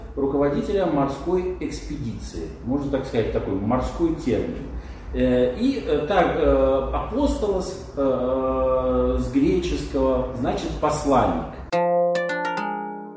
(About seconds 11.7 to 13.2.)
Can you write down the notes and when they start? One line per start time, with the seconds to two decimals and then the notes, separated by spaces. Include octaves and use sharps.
11.72 F3
12.15 D5
12.29 D4
12.45 A#4
12.57 G#3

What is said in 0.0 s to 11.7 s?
руководителя морской экспедиции. Можно так сказать, такой морской термин. Э, и э, так, э, апостолос с греческого значит посланник.